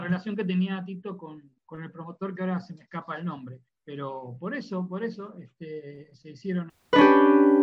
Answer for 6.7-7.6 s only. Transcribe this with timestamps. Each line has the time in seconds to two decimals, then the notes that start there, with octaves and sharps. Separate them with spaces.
6.93 B4
6.96 D4
6.98 C#4
7.01 G4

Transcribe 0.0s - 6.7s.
relación que tenía Tito con, el promotor, que ahora se me escapa el nombre. Pero por eso, por eso este, se hicieron